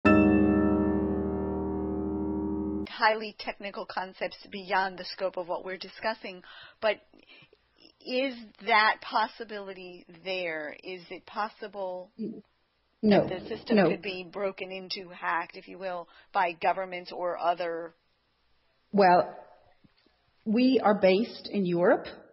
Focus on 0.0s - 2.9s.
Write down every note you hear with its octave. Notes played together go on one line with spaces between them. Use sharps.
D#1 G#2 D#5 E6 A6 E7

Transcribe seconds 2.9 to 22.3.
highly technical concepts beyond the scope of what we're discussing, but is that possibility there? Is it possible no, that the system no. could be broken into, hacked, if you will, by governments or other? Well, we are based in Europe,